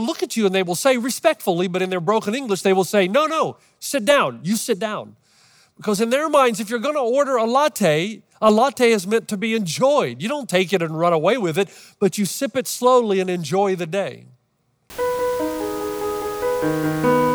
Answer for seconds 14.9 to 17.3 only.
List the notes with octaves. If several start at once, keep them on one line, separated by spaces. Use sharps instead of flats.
B4
B4
D#4
G#4
G#4
G#4
G#4
B4
D#3
D#3
B3